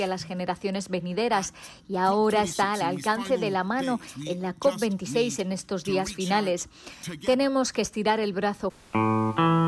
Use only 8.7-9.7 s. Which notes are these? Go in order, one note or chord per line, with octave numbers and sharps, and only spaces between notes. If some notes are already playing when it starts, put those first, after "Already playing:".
A2
E3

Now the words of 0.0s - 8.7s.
y a las generaciones venideras. Y ahora está al alcance de la mano en la COP26 en estos días finales. Tenemos que estirar el brazo